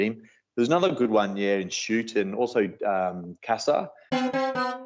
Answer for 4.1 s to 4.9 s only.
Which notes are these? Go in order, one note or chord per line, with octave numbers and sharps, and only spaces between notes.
B3
C4
B3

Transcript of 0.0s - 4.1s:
him. There's another good one, yeah, in Shute, and also um, Casa,